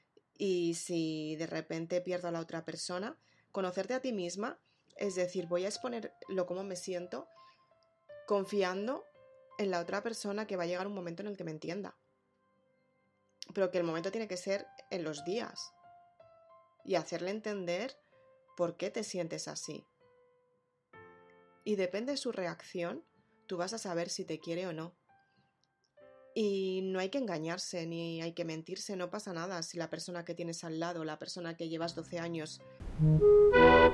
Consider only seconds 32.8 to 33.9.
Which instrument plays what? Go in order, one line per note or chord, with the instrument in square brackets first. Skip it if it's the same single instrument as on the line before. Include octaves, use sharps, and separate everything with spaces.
[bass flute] D#3
G#4
[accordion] E2 B4 [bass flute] G4